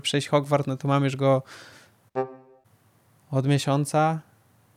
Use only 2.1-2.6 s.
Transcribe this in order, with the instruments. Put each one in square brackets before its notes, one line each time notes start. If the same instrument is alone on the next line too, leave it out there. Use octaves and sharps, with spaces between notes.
[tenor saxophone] C3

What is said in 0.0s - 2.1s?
przejść Hogwart, no to mam już go